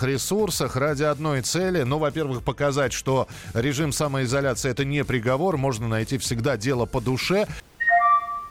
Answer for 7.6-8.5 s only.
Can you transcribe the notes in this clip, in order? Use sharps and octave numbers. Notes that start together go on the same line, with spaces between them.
A#6
F5
D6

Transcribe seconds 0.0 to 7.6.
ресурсах ради одной цели. Ну, во-первых, показать, что режим самоизоляции– это не приговор, можно найти всегда дело по душе,